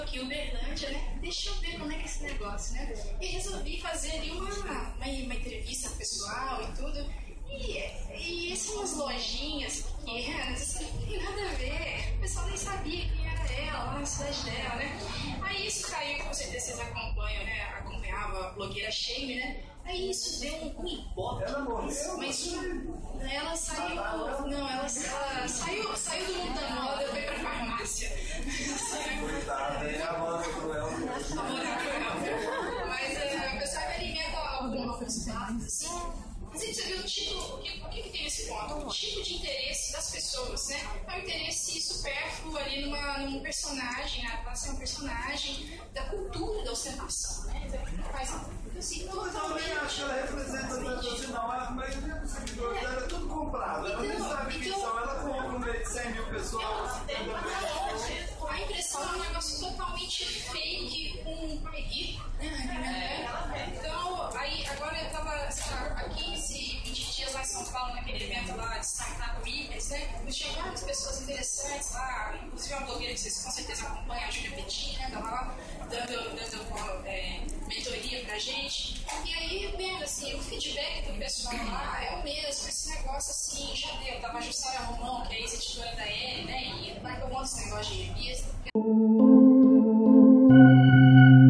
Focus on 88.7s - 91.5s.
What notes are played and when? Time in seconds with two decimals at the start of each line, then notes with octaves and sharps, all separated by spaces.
88.75 A3
89.19 C4
89.63 A3
90.06 C4
90.49 C3 F#5
90.93 C3